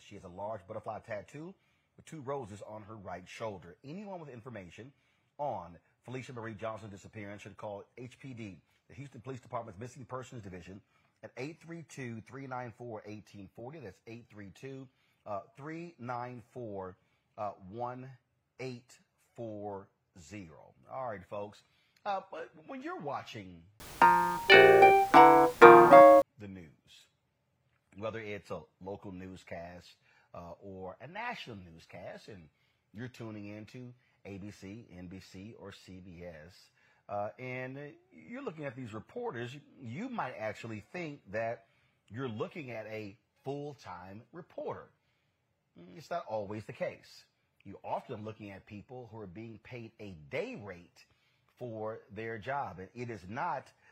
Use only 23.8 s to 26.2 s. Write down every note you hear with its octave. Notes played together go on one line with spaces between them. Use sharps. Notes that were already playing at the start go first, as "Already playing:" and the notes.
F3 A#5
A#1 F#4 G4 D5
G5
D3 E4 B4 F#5 A#5
B2 D#3 F3 F4 A#4
D#4 C#5 F5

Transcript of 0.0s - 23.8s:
She has a large butterfly tattoo with two roses on her right shoulder. Anyone with information on Felicia Marie Johnson's disappearance should call HPD, the Houston Police Department's Missing Persons Division, at 832-394-1840. That's 832 uh, 394 uh, 1840. All right, folks. Uh, but when you're watching